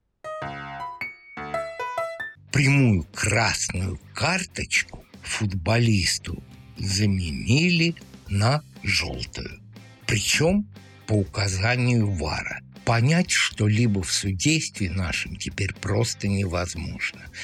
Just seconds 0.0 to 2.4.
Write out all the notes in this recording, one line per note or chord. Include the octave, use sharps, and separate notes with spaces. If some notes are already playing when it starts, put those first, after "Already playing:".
D#5
C#2
B5
C#7
D2
E5
B4
E5
A6